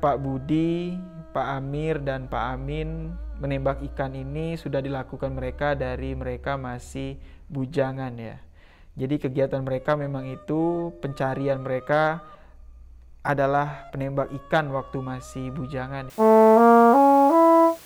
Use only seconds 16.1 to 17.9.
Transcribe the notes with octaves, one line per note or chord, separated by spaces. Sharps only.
A3
A#3
C#4
E4